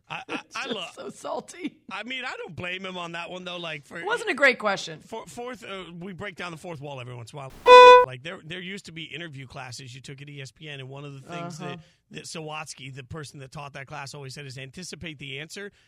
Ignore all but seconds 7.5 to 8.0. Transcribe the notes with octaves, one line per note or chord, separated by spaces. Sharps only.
B4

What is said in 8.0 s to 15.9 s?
Like there, there used to be interview classes you took at ESPN, and one of the things uh-huh. that that Sawatsky, the person that taught that class, always said is anticipate the answer